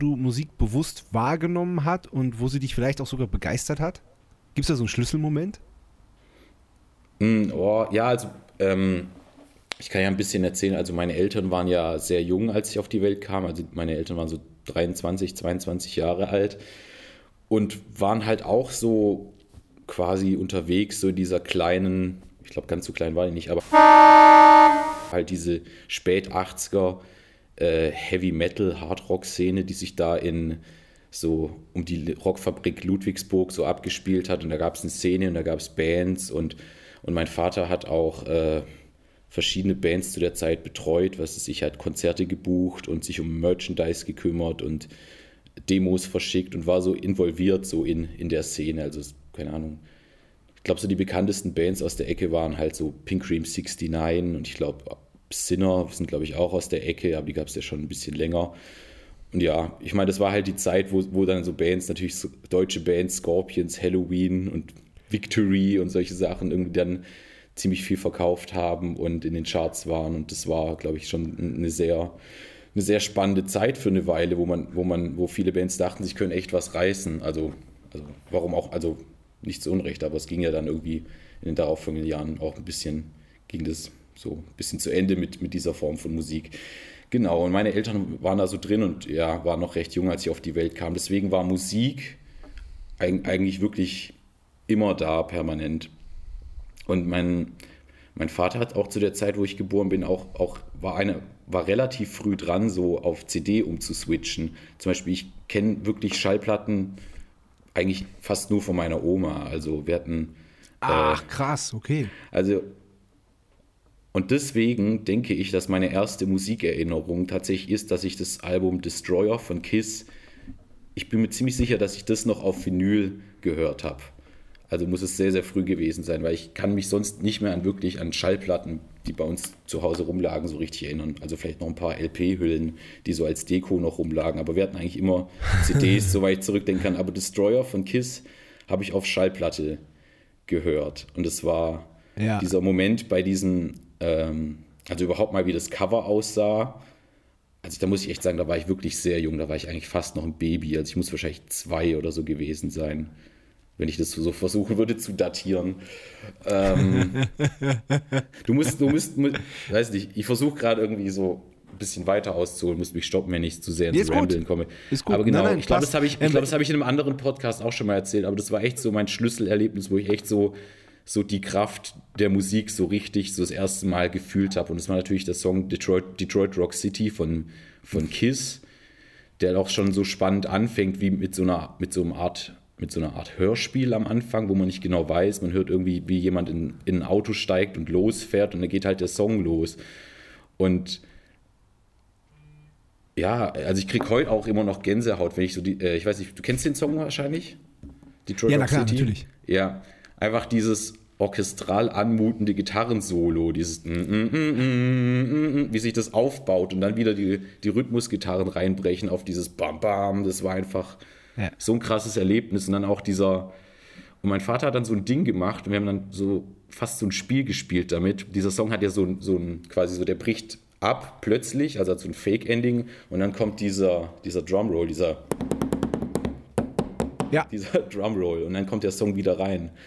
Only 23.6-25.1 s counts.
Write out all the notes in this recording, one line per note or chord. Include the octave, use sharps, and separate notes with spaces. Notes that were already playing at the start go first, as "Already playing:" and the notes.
D4 D#4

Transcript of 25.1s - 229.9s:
halt diese spät 80er äh, Heavy Metal, Hard Rock Szene, die sich da in so um die Rockfabrik Ludwigsburg so abgespielt hat. Und da gab es eine Szene und da gab es Bands und, und mein Vater hat auch äh, verschiedene Bands zu der Zeit betreut, was es sich hat Konzerte gebucht und sich um Merchandise gekümmert und Demos verschickt und war so involviert so in, in der Szene, also keine Ahnung. Ich glaube, so die bekanntesten Bands aus der Ecke waren halt so Pink Cream 69 und ich glaube, Sinner sind, glaube ich, auch aus der Ecke, aber die gab es ja schon ein bisschen länger. Und ja, ich meine, das war halt die Zeit, wo, wo dann so Bands, natürlich so deutsche Bands, Scorpions, Halloween und Victory und solche Sachen irgendwie dann ziemlich viel verkauft haben und in den Charts waren. Und das war, glaube ich, schon eine sehr, eine sehr spannende Zeit für eine Weile, wo man, wo man, wo viele Bands dachten, sie können echt was reißen. Also, also warum auch, also nicht zu Unrecht, aber es ging ja dann irgendwie in den darauffolgenden Jahren auch ein bisschen, ging das so ein bisschen zu Ende mit, mit dieser Form von Musik. Genau, und meine Eltern waren da so drin und ja, waren noch recht jung, als ich auf die Welt kam. Deswegen war Musik eig eigentlich wirklich immer da, permanent. Und mein, mein Vater hat auch zu der Zeit, wo ich geboren bin, auch, auch war, eine, war relativ früh dran, so auf CD umzuswitchen. Zum Beispiel, ich kenne wirklich Schallplatten eigentlich fast nur von meiner Oma. Also wir hatten. Ach, äh, krass, okay. Also und deswegen denke ich, dass meine erste Musikerinnerung tatsächlich ist, dass ich das Album Destroyer von Kiss, ich bin mir ziemlich sicher, dass ich das noch auf Vinyl gehört habe. Also muss es sehr, sehr früh gewesen sein, weil ich kann mich sonst nicht mehr an wirklich an Schallplatten, die bei uns zu Hause rumlagen, so richtig erinnern. Also vielleicht noch ein paar LP-Hüllen, die so als Deko noch rumlagen. Aber wir hatten eigentlich immer CDs, soweit ich zurückdenken kann. Aber Destroyer von Kiss habe ich auf Schallplatte gehört. Und es war ja. dieser Moment bei diesem ähm, also überhaupt mal, wie das Cover aussah. Also da muss ich echt sagen, da war ich wirklich sehr jung, da war ich eigentlich fast noch ein Baby. Also ich muss wahrscheinlich zwei oder so gewesen sein, wenn ich das so versuchen würde zu datieren. Ähm, du musst, du musst, musst, weiß nicht, ich versuche gerade irgendwie so ein bisschen weiter auszuholen, muss mich stoppen, wenn ich zu sehr ins nee, Ramblen komme. Ist gut. Aber genau, nein, nein, ich glaube, das habe ich, ich, glaub, hab ich in einem anderen Podcast auch schon mal erzählt, aber das war echt so mein Schlüsselerlebnis, wo ich echt so so die Kraft der Musik so richtig so das erste Mal gefühlt habe. Und das war natürlich der Song Detroit, Detroit Rock City von, von Kiss, der auch schon so spannend anfängt, wie mit so einer, mit so einer Art, mit so einer Art Hörspiel am Anfang, wo man nicht genau weiß. Man hört irgendwie, wie jemand in, in ein Auto steigt und losfährt und dann geht halt der Song los. Und ja, also ich kriege heute auch immer noch Gänsehaut, wenn ich so die, äh, ich weiß nicht, du kennst den Song wahrscheinlich? Detroit ja, na klar, City? natürlich. Ja, einfach dieses orchestral anmutende Gitarrensolo, dieses mm, mm, mm, wie sich das aufbaut und dann wieder die, die Rhythmusgitarren reinbrechen auf dieses Bam Bam, das war einfach ja. so ein krasses Erlebnis und dann auch dieser und mein Vater hat dann so ein Ding gemacht und wir haben dann so fast so ein Spiel gespielt damit. Dieser Song hat ja so, so ein, quasi so, der bricht ab plötzlich, also hat so ein Fake-Ending und dann kommt dieser, dieser Drumroll, dieser ja. Dieser Drumroll. Und dann kommt der Song wieder rein.